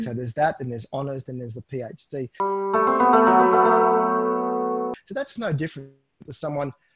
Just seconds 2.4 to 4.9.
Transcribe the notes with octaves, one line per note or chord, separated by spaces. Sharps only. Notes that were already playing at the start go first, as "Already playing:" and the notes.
Already playing: G3
A3
C4
B3
A3
F#3
B3
A3
A3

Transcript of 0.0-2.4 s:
Mm-hmm. So there's that, then there's honors, then there's the PhD.